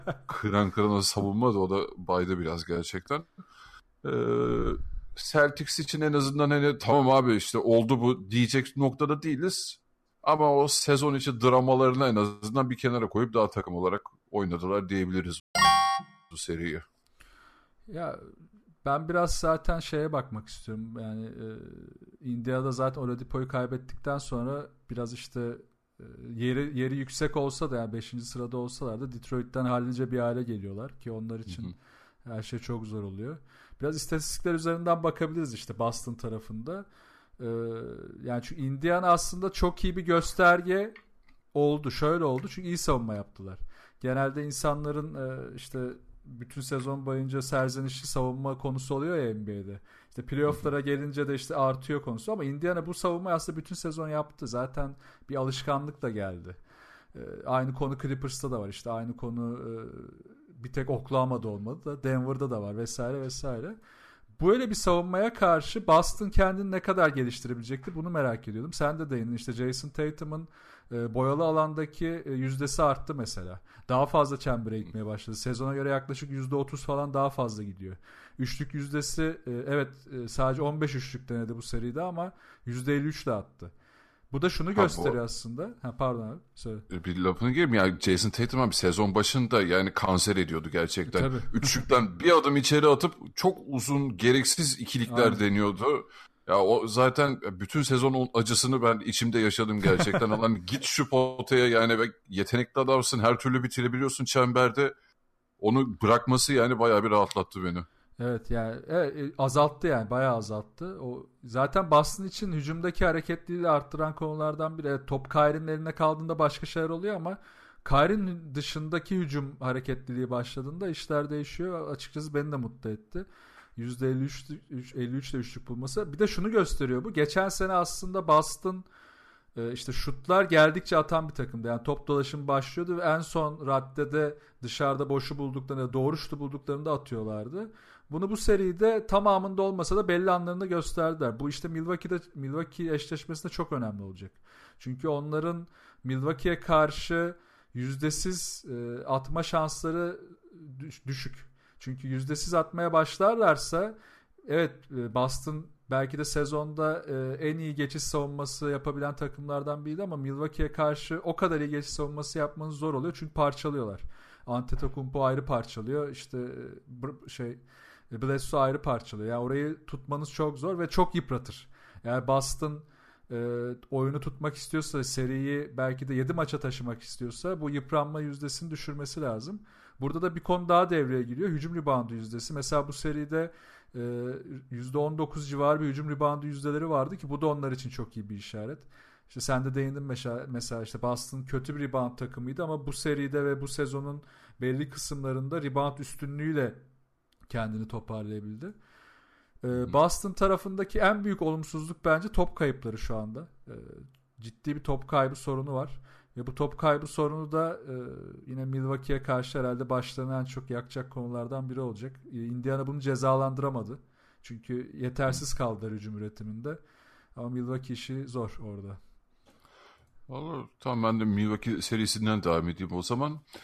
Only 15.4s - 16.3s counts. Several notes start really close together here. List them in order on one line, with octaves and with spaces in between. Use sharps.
F5 A#5 C#6 G5